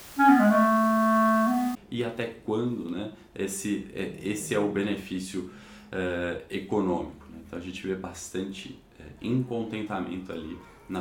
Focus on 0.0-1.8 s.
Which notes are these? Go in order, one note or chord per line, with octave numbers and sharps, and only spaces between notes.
C#4
B3
G#3
A3
B3